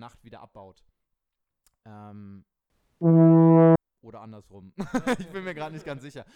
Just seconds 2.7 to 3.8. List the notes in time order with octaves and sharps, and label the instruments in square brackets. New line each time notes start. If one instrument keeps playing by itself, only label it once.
[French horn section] E3